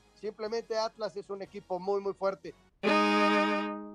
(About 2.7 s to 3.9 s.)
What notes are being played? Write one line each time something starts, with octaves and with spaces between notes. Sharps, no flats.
G#3 D#4